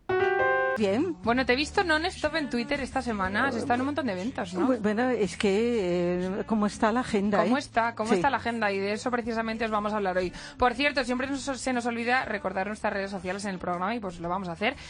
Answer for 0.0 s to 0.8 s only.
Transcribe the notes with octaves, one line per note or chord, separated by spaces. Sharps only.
F#4
G4
C5